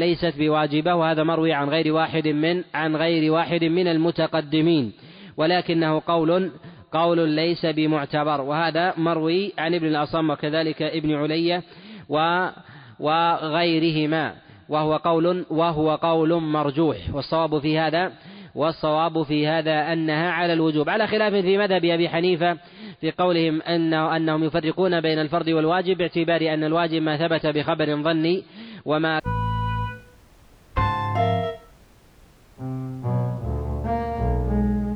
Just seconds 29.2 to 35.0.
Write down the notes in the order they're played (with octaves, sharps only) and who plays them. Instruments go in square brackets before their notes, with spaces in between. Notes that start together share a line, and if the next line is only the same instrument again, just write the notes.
[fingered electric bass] A1 [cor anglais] B4
[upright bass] G#2 [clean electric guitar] C#3 F#4 C5 [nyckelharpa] A5
[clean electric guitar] F2 [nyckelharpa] A#4 E5 [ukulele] F5
[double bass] C3
B2 F#3
D2 A#2
A#3
B1
G#3